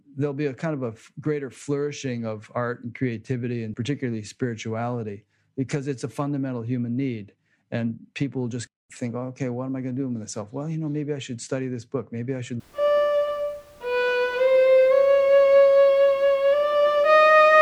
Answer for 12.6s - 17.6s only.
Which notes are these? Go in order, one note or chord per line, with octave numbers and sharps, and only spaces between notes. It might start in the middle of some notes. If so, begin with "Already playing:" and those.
D5
B4
C5
C#5
D5
D#5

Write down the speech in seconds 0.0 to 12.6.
there'll be a kind of a greater flourishing of art and creativity and particularly spirituality because it's a fundamental human need. And people just think, oh, okay, what am I going to do with myself? Well, you know, maybe I should study this book. Maybe I should